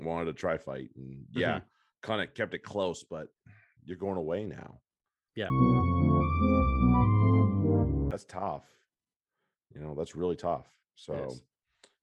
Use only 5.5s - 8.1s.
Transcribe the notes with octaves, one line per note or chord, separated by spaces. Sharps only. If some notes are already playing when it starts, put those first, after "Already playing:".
Already playing: C2 C#6
B2 F#3 B3
F2
D3 F3 A3
E2 D6
B2 G#3 C4
C2
B2 F#3 B3
B5
G#2 C6
F3 A3 C4
G2
D#3 G3 A#3
C#2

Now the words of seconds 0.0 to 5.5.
wanted a try fight and yeah Mm-hmm. Connacht kept it close but you're going away now. Yeah.